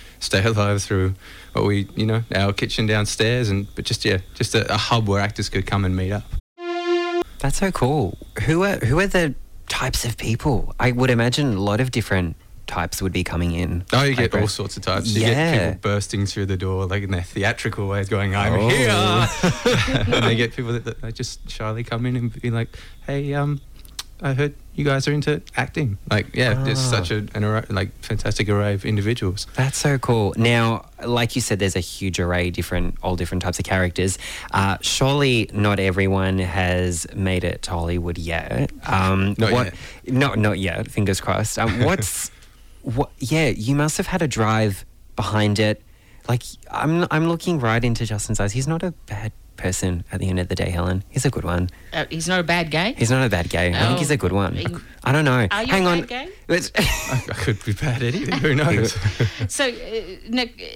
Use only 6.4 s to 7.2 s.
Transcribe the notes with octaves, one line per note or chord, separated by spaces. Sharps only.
F4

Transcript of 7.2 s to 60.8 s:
That's so cool. Who are who are the types of people? I would imagine a lot of different types would be coming in. Oh, you get Like, all sorts of types. You Yeah. get people bursting through the door, like in their theatrical ways, going, "I'm Oh. here," and they get people that, that they just shyly come in and be like, "Hey, um, I heard you guys are into acting." Like, yeah, there's Ah. such a, an array, like fantastic array of individuals. That's so cool. Now, like you said, there's a huge array, different, all different types of characters. Uh, surely, not everyone has made it to Hollywood yet. Um, Not what, yet. No, not yet. Fingers crossed. Um, what's what? Yeah, you must have had a drive behind it. Like, I'm, I'm looking right into Justin's eyes. He's not a bad person at the end of the day, Helen. He's a good one. Uh, he's not a bad gay. He's not a bad gay. I think he's a good one. Oh. I don't know. Are you Hang a on. bad gay? Let's- I, I could be bad at anything. Who knows? So, uh,